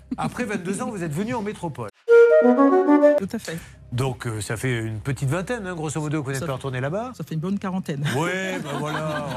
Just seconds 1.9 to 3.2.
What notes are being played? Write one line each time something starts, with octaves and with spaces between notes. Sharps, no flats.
A#4
D#5
B3
C#4
F#4
D4
D5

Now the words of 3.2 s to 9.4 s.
Tout à fait. Donc, euh, ça fait une petite vingtaine, hein, grosso modo, que vous n'êtes pas retourné là-bas. Ça fait une bonne quarantaine. Oui, ben voilà.